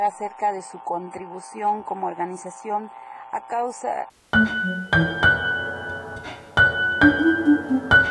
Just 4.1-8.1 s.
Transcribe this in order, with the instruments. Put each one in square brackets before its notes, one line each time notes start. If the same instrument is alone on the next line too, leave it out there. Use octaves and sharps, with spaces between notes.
[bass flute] A3 [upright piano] F#6
[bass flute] F#3
[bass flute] E3 [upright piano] G6
[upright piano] F#6
F#6
[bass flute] D4 [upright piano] G6
[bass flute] D4
E4
D4
C4
[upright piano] F#6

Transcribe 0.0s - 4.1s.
acerca de su contribución como organización a, causa,